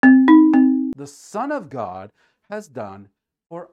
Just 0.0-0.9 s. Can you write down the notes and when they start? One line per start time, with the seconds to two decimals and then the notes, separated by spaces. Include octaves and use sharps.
0.03 C4
0.28 D#4
0.54 C4